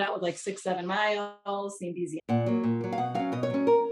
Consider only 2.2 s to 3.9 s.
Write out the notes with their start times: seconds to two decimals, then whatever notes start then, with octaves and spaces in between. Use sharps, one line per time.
2.29 A#2 F#5
2.46 F#3 A#3
2.64 A#2
2.81 F#3 A#3
2.92 F5
2.98 B2 F#5
3.15 F#3 C#4 F5
3.32 B2 D#5
3.43 C#5
3.50 F#3 C#4
3.67 A#4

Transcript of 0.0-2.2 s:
out with like six, seven miles, seemed easy